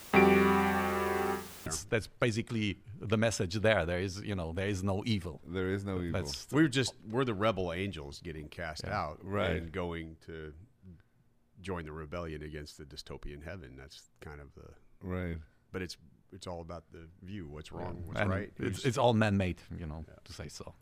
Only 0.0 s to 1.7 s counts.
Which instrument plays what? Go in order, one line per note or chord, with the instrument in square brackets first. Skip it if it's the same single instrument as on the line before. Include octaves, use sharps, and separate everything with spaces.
[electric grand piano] F2 G3 F#4 G4 D7